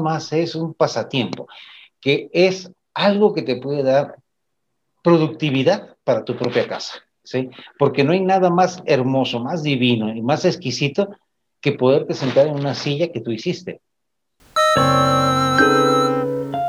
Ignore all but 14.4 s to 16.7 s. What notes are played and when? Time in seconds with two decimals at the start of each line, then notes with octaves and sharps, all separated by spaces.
14.56 D#5 E6
14.77 F#1 C4 C#5 D5 C#6
15.58 C#3 D#4 A4 B4 G6
16.54 F5